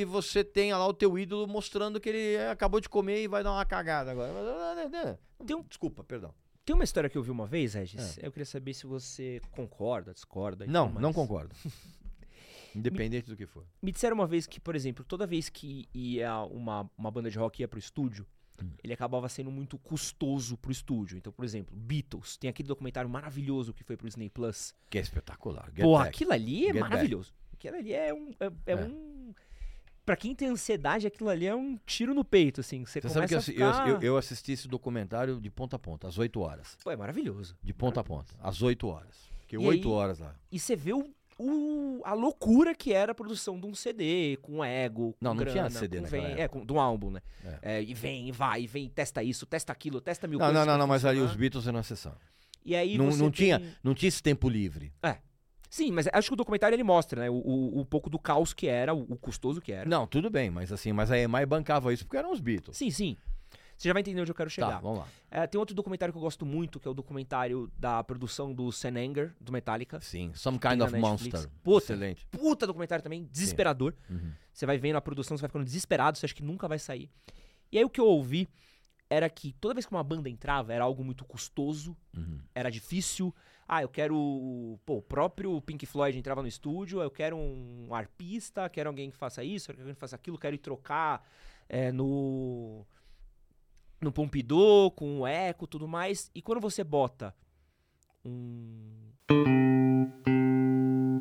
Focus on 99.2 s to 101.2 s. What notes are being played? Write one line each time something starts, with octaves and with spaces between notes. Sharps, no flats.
D3
C3
C3